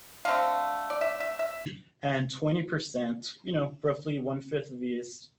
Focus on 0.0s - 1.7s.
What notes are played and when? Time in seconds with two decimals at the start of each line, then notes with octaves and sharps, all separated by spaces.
0.25 D3 A3 C4 F5
0.90 D5
1.01 E5
1.20 E5
1.39 E5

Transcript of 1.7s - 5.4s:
and twenty percent, you know, roughly one fifth of these.